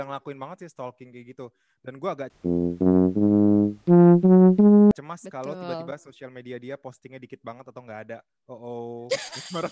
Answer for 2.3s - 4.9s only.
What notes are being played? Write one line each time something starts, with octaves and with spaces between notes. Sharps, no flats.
F2
F#2
G#2
F3
F#3
G#3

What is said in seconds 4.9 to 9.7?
cemas kalau tiba-tiba sosial media dia postingnya dikit banget atau nggak ada oh oh orang